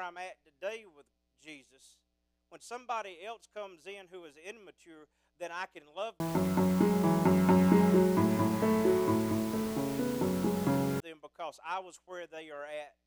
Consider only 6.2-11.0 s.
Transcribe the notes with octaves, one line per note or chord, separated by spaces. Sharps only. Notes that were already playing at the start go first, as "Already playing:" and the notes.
Already playing: E3
F#2
F#2
G#3
E3
F#2
F#2
G#3
F#3
A2
A2
A3
F#3
A2
A2
A3
C#3
B3
F#2
G#3
C#3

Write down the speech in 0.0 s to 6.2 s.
I'm at today with Jesus, when somebody else comes in who is immature, then I can love